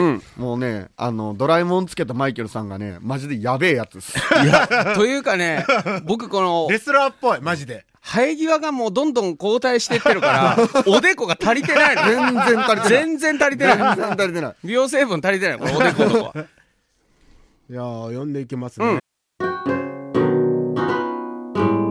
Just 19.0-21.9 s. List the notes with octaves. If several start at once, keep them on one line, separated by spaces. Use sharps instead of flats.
F#4 G5
C#3 C5
B2 D3 D#3 F#3
C#4 D#4 F4 F#4
B3 F4 B4
A2 G3 G#3